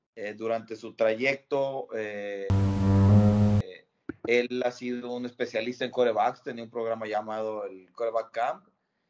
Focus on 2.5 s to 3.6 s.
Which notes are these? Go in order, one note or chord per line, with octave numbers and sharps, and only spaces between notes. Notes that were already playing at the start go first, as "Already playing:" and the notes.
Already playing: G2
G2
G#2